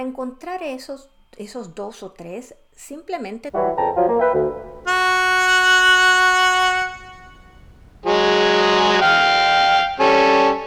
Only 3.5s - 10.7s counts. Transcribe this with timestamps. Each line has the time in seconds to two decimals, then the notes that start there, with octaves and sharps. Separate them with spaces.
3.54 E3 F#3 G3 E4 F#4
3.76 F2 C#3 B4 G5 A5 A#5
3.96 F3 F#3 F4
4.08 A#3
4.19 B4 E5 G5
4.34 D2
4.88 F#4 F#5
8.06 F#3 G#3 G#4
9.02 F5 G5 F6
10.00 G3 C#4 A4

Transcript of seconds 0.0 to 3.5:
encontrar esos, esos dos o tres, simplemente